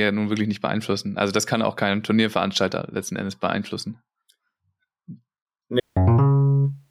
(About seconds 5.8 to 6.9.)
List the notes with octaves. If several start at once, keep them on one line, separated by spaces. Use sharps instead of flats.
F#2
A#2
C#3